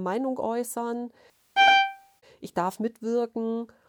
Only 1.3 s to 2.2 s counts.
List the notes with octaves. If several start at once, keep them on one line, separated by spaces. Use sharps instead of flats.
G5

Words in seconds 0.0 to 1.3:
Meinung äußern,